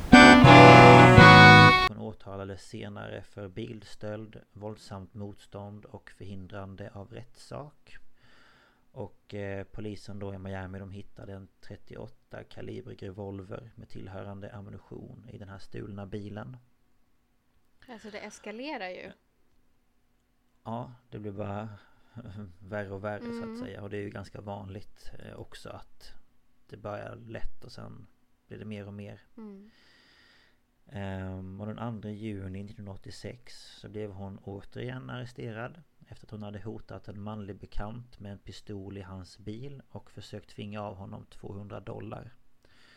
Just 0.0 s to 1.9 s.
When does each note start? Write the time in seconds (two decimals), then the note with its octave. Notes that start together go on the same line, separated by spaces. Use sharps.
0.13 D2 B3 C#4 D4 E4 D5 F#5 G6
0.43 G2 B2 E3 F#3 D4 F4
1.17 G#2 D#3 B3 F#4 B4 C#6